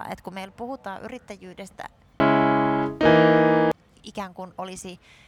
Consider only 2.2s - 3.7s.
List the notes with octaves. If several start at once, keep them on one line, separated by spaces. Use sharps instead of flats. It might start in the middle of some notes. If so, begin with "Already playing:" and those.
Already playing: C#3 G#3 C#4 E4
E3 A#3 D#4